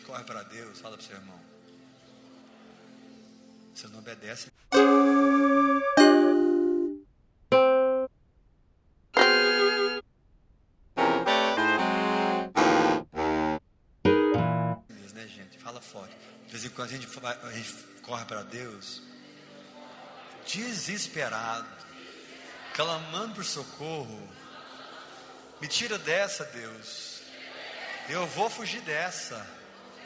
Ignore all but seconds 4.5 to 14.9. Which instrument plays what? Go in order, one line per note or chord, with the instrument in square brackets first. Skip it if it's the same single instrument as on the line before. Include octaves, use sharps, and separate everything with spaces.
[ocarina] C#4 [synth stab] G#4 C5 F#5 [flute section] C#5 D6
[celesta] D4 G4 [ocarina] F4 [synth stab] D#5 F#6
[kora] C4
[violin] B3 F6 [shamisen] C4 F#4 C5 [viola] G#4 [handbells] G6 C7
[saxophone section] E2 C3 F3 C#4 A#4
A3 C4 G4 B4 C#5 D5
A2 D#4 E4 G#4 C5
F#3 G#3 C4
D#2 A2 C#3 E3 F3 C4
D#2
[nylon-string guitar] D#4 G#4 A#4 B4
A#2 E3